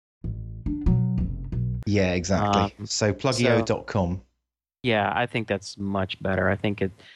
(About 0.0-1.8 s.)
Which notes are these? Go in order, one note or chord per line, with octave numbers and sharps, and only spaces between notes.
A1
D4
B2 F#3
F#1 C3
B1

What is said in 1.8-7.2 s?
Yeah, exactly. Um, so plugio.com. Yeah, I think that's much better. I think it.